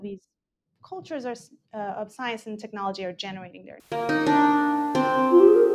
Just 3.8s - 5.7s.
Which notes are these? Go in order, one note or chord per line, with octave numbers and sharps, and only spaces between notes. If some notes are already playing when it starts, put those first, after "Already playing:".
A#3
D#4
D4
C4
F4
G4
G#4
A#4